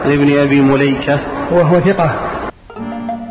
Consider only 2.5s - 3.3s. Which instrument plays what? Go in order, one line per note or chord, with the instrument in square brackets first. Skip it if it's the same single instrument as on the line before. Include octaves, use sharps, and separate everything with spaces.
[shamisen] A#4
[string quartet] A2 G3 A#3 D4 [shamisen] A4
[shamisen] F5
F5